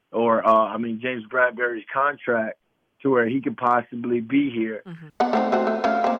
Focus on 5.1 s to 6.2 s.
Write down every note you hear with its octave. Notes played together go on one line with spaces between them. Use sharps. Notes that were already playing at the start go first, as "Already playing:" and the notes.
B3 F#5
A3 C4 D#4
A3 C4 F#4
A3
A3 C#4 F5
A#3 C4